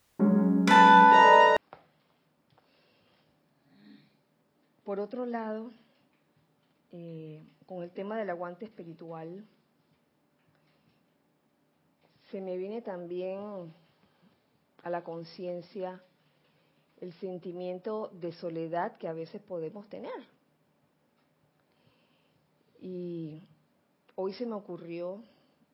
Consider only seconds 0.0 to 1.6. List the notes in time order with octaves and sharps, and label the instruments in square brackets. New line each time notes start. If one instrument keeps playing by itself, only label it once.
[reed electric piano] F#3 G#3 C#4
[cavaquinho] B4 A5
[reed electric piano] A4 D5 D#5 [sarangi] A#5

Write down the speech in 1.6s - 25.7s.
Por otro lado, eh, con el tema del aguante espiritual, se me viene también a la conciencia el sentimiento de soledad que a veces podemos tener. Y hoy se me ocurrió,